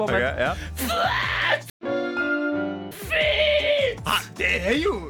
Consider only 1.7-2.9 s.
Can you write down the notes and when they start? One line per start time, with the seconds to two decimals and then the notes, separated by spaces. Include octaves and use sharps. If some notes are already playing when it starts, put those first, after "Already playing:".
1.83 B2 B3 D4 F4 C#5 F5
2.17 D4 E5 D6 F6 D#7
2.52 G2 F3 G3 F#4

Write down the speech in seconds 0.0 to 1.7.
på. Ok, Men ja.